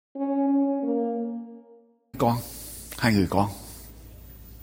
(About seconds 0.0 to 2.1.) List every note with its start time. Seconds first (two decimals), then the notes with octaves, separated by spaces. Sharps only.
0.16 C#4
0.50 C#4
0.83 A#3